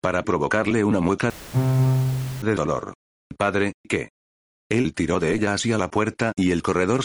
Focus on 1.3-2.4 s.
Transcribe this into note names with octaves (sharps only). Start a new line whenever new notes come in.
C3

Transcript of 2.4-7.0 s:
de dolor. Padre, ¿qué? Él tiró de ella hacia la puerta y el corredor